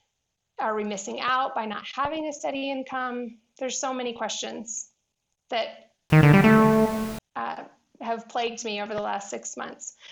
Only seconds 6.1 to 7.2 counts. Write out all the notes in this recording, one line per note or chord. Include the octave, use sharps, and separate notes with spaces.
D#3
D3
G3
A3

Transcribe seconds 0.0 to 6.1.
Are we missing out by not having a steady income? There's so many questions that